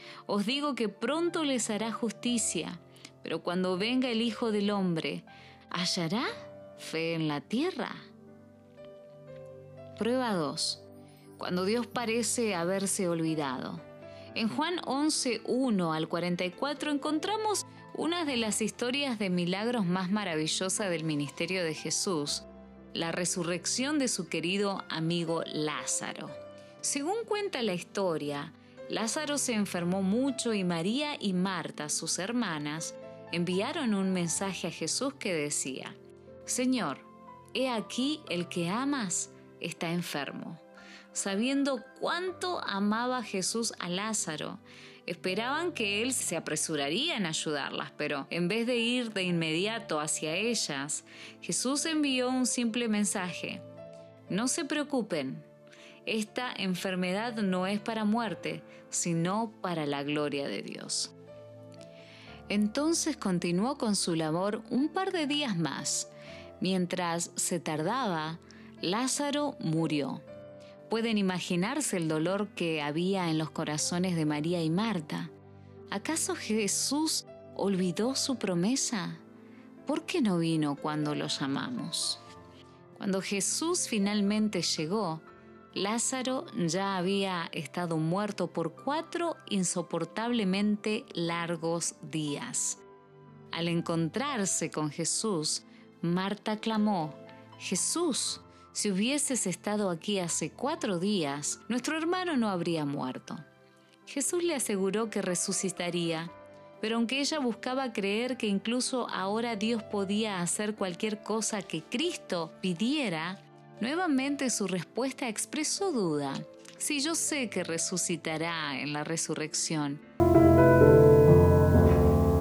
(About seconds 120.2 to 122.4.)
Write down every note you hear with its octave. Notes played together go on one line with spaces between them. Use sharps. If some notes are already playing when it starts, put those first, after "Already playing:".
Already playing: F1 E4 F4
F1 E4
B4
D3 A4
F2
D2